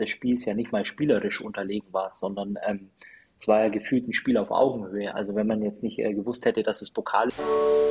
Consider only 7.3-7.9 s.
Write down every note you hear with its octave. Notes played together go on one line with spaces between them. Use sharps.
D3 F#3 A3